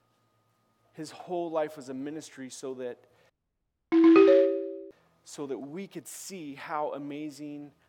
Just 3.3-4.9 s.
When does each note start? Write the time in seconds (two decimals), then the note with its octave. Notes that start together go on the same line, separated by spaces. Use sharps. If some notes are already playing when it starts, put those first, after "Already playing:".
3.92 E4
4.04 E4
4.16 G4
4.28 C#5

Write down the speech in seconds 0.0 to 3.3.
His whole life was a ministry so that,